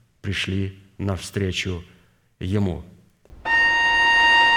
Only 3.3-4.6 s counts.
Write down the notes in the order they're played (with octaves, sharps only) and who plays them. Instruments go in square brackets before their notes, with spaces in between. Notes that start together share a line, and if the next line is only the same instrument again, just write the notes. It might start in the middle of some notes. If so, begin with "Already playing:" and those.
[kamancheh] A#5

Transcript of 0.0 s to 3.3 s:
пришли навстречу ему.